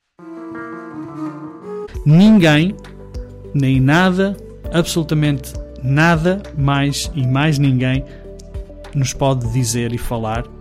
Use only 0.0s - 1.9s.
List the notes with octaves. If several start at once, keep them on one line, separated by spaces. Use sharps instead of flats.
F3 E4
A#3
A#3
F3
D3 D#4
E4
D3
D#4
F3 D4
D#4
A#3
E4
F#3 G#4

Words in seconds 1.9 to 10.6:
Ninguém, nem nada, absolutamente nada mais e mais ninguém nos pode dizer e falar